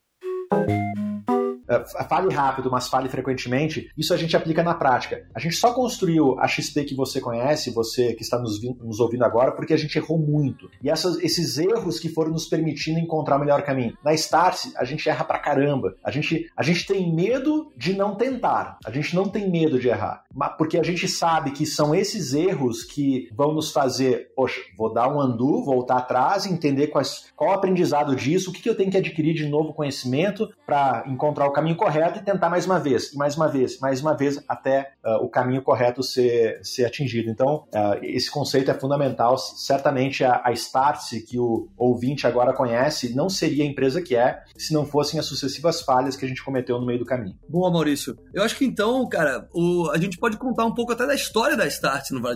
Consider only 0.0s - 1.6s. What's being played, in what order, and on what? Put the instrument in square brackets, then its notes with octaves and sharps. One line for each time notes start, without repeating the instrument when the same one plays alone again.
[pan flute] F#4
[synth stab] E3 G3 G#3 [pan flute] C5
[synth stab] G#2 [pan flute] F5
[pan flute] G#3
[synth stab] B3 [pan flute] G4